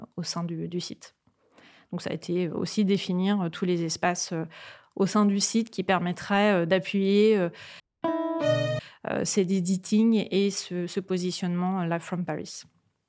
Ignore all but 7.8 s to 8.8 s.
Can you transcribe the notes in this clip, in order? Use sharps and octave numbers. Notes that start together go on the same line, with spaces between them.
D#4 E4
B2 D3 D4 D#5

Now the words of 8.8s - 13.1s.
euh, c'est editing et ce, positionnement Live from Paris.